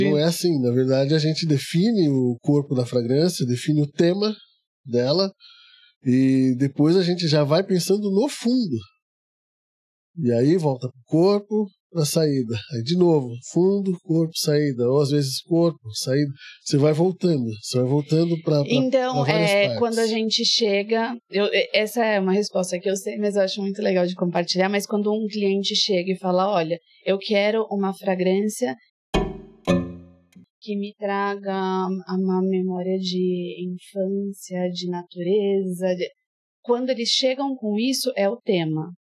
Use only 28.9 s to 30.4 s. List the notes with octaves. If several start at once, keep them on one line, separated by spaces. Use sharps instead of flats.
D#3 G3 A3 D#4 E4 F#4
F2 C#5 D5 D#6